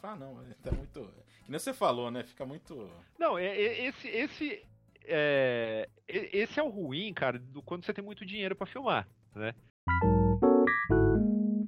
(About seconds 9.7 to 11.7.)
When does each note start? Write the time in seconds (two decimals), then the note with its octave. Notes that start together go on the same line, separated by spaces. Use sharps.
9.87 F2 B5 F6 B6
10.01 B1 G#2 F#3 A#4 A5
10.42 B3 C#4 F#4 A4 A#4 C#5
10.67 D6 G#6 A#6 B6
10.89 G1 G#2 E4 F#4 A4 F#6
11.15 G#3 A#3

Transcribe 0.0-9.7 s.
falou: ah, não, tá muito. Que nem você falou, né? Fica muito. Não, é, é- esse, esse, é, esse é o ruim, cara, do quando você tem muito dinheiro pra filmar, né?